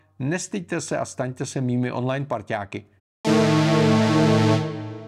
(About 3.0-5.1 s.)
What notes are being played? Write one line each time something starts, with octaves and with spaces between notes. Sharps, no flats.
A2 D#3 A3